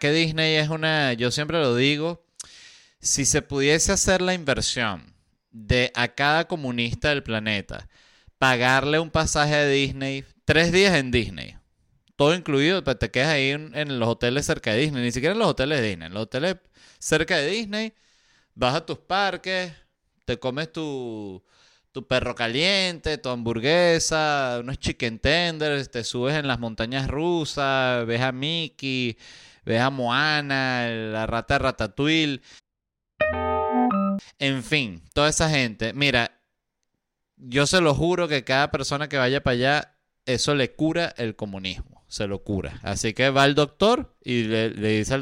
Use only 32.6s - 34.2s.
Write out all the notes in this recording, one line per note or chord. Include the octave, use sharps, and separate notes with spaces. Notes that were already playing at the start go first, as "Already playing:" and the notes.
E2 D#5
G4 A4 D#5
B3
G3 D#6 E6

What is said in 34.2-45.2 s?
en fin, toda esa gente. Mira, yo se lo juro que cada persona que vaya para allá, eso le cura el comunismo, se lo cura. Así que va el doctor y le, dice al